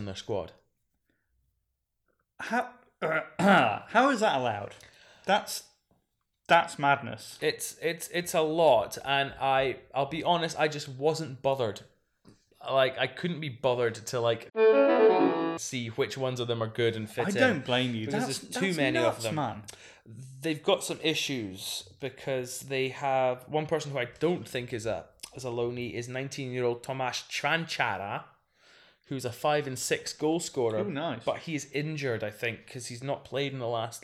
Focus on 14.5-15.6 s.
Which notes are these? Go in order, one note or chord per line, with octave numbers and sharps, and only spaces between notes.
A3
C#4
B3 E4
A3
F#3
C#3 E3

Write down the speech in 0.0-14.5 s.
in their squad. How how is that allowed? That's that's madness. It's it's it's a lot, and I I'll be honest, I just wasn't bothered. Like I couldn't be bothered to like